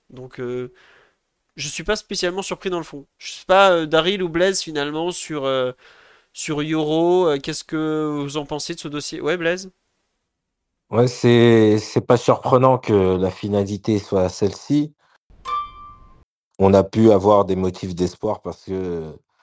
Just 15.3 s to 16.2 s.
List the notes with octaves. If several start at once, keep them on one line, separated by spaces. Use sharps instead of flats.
C6 D6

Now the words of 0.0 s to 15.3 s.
Donc, euh, je suis pas spécialement surpris dans le fond. Je sais pas, euh, Daryl ou Blaise, finalement, sur sur Euro. Euh, qu'est-ce que vous en pensez de ce dossier? Ouais, Blaise? Ouais, c'est c'est pas surprenant que la finalité soit celle-ci.